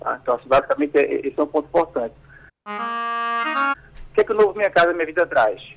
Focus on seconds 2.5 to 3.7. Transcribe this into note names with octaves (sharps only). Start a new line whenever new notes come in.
G#3
A#3
D#4
C#4